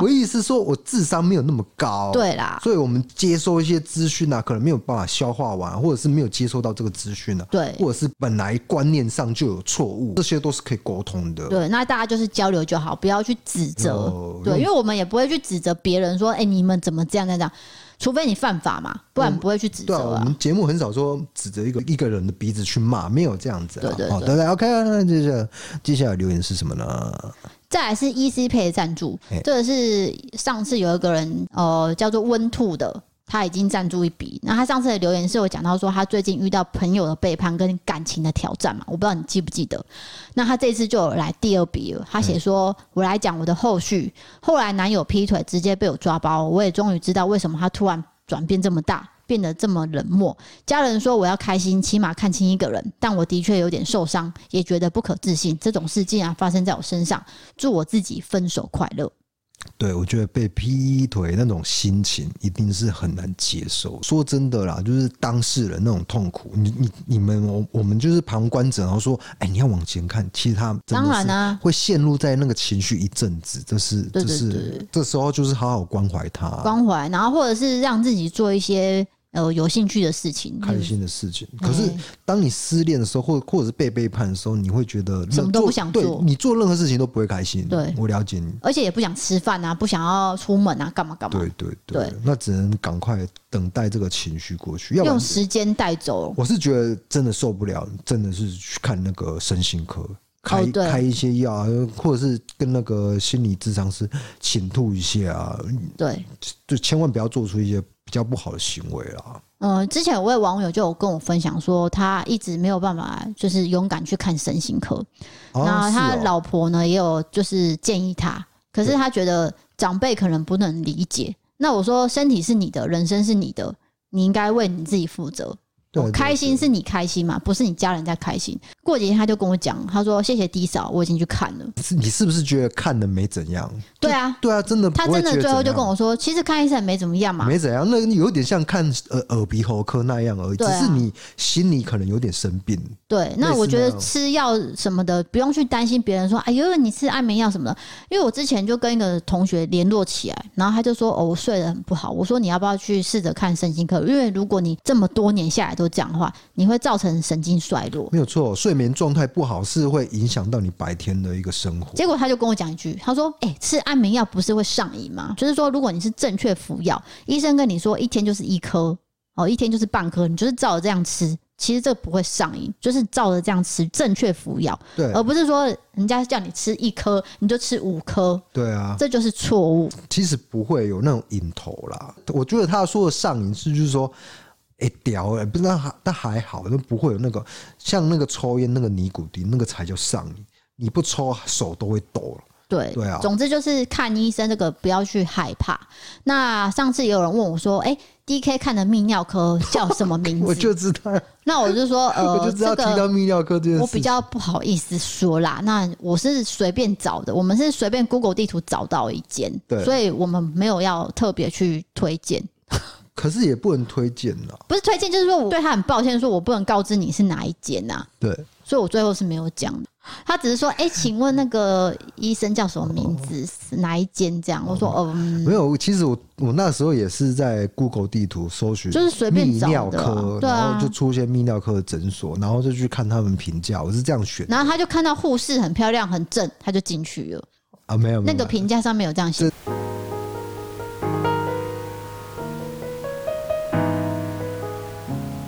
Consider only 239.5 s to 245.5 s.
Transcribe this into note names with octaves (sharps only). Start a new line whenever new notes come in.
G#2 F#3 B3 D#4 G#4
G#4
A#4
G#4
A#4
G#2 D#3 F#3 G#4
G#4
A#4
B4
D#3 A#3 E4 A#4
B4
B4
C#5
D#5
D#5
G#2 E3 B3 D#4
B4
G#4
E2 C#3 G#3